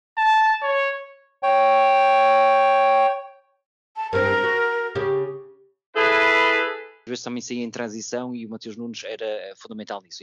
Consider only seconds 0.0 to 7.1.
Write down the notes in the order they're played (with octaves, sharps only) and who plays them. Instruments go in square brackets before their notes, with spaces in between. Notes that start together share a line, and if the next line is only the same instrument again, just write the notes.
[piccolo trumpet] A5
C#5
[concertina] C#5 G5
[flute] A5
[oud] G2 C4 [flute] A#4
[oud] F#4
C#3 G4
[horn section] E4 G#4 A4 B4